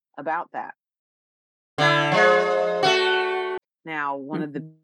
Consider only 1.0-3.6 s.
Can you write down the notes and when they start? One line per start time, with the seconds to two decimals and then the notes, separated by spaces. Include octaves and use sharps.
1.78 D3 E4
2.12 F3 G#3
2.83 A3 F#4